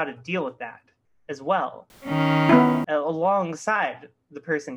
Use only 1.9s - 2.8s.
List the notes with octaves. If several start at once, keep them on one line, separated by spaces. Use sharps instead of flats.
D#3 C#4
B3 E4